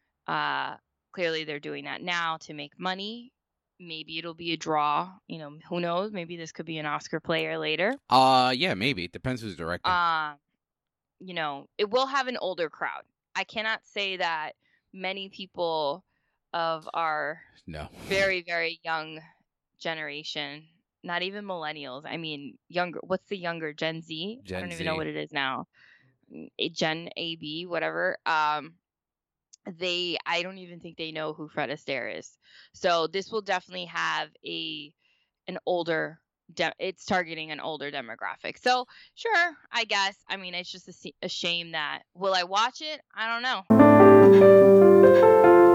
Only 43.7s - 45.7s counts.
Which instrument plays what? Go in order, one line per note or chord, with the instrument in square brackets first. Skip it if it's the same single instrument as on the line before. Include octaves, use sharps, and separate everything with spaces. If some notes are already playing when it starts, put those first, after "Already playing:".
Already playing: [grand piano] A2 A3 C4
D4
G4
G3
D5
G3
F4
C5
A4
F4